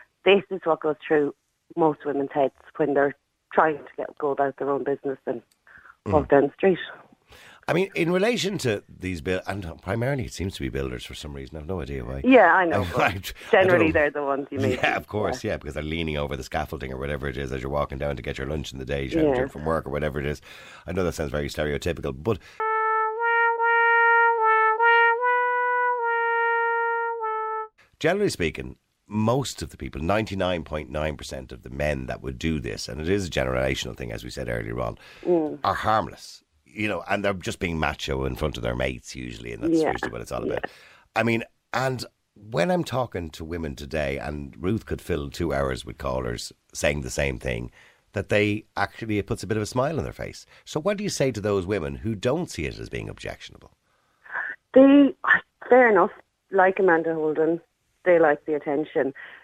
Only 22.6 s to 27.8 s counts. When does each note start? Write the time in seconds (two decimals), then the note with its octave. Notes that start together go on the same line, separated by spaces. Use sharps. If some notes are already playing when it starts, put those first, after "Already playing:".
Already playing: A4
23.17 A#4
23.58 A#4
24.38 A4
24.78 A#4
25.19 B4
25.99 A#4
27.20 A4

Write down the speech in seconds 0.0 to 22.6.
This is what goes through most women's heads when they're trying to get, go about their own business and walk mm. down the street. I mean, in relation to these build, and primarily it seems to be builders for some reason. I've no idea why. Yeah, I know. I- I generally, know. they're the ones you make. Yeah, of course, yeah, because they're leaning over the scaffolding or whatever it is as you're walking down to get your lunch in the day, you Yeah. from work or whatever it is. I know that sounds very stereotypical, but